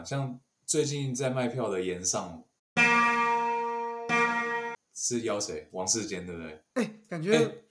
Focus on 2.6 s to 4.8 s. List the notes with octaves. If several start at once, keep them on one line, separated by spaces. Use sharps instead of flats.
A#3
A#3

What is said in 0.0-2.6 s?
像最近在卖票的岩上